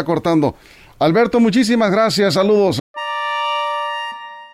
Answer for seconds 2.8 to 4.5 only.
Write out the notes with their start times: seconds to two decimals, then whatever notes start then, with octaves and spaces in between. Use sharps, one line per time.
2.97 D5 A#5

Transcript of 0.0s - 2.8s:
cortando. Alberto, muchísimas gracias. Saludos